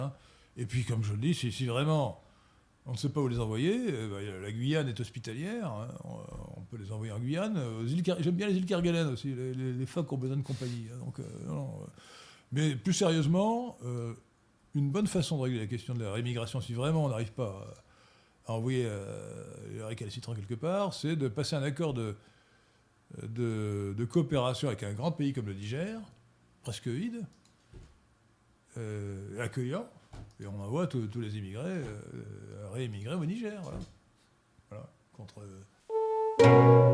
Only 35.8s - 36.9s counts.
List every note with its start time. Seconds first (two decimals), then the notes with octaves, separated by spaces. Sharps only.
35.91 A4
36.39 B2 C#4 A#4